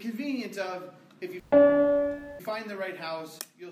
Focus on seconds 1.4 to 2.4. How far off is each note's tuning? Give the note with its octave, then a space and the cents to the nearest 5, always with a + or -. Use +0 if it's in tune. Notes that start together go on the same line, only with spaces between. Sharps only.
D4 -35